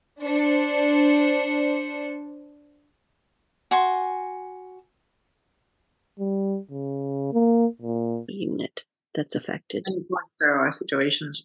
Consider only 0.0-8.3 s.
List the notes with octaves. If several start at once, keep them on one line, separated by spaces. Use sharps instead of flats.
D4 C5 C#7
F#4 G#5 C6
G3
C#3
A#3
A#2